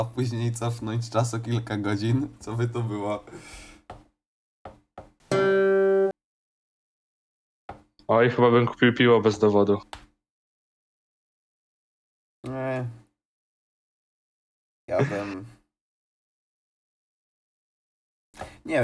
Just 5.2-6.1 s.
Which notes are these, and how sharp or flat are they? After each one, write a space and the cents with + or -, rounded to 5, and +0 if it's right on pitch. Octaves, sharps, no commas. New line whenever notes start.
G3 -20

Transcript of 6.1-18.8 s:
Oj, chyba bym kupił piwo bez dowodu. Nie. Ja bym. Nie